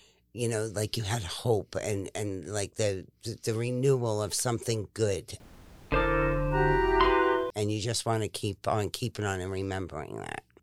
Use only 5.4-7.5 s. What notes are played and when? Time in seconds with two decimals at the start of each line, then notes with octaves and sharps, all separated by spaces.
5.92 F1 D3 E4 A4 A#4 C5 D6
6.52 E4 F#4 G4 A#5 F#6
7.01 B4 C6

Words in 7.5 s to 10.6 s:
And you just want to keep on keeping on and remembering that.